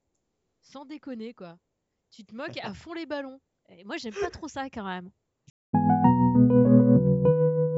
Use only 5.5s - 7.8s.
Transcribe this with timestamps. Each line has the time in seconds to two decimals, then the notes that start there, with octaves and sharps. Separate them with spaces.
5.73 G#2 E3 G#3 B3 G#5
5.90 F#5
6.04 E2 B2 F#3 B3 A#5
6.34 C#2 B2 G#3 B3
6.50 B4
6.65 B2 G#3 B3 C#5
6.80 B4
6.95 D#2 C#3 F#3
7.25 D#3 B4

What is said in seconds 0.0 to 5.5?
Sans déconner, quoi. Tu te moques à fond les ballons. Et moi, j'aime pas trop ça, quand même.